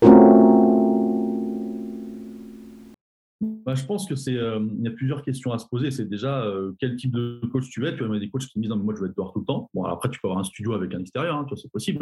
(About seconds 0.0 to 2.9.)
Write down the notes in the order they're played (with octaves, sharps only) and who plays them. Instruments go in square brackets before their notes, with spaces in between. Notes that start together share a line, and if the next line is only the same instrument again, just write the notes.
[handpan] A3 C4 C#4 F4 F#4 A#4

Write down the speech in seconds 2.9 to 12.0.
Bah, je pense que c'est, il y a plusieurs questions à se poser. C'est déjà quel type de coach tu veux être. Tu vois, des coachs qui me disent moi je veux être dehors tout le temps. Bon, après tu peux avoir un studio avec un extérieur, hein, c'est possible.